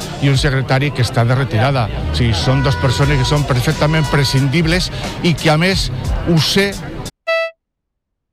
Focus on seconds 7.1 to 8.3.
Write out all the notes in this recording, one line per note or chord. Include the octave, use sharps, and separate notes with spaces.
E5